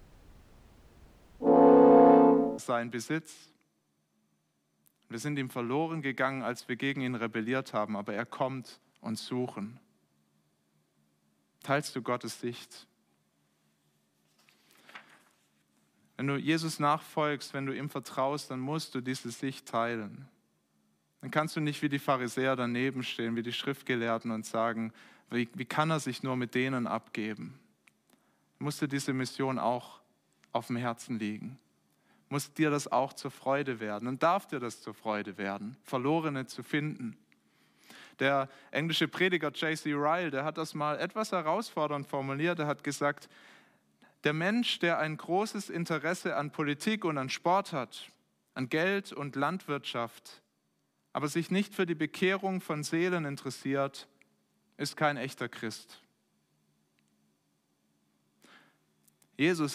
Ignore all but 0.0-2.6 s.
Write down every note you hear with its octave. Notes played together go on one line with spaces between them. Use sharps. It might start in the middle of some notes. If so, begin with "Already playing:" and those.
F3 A#3 B3 C#4 A4 B4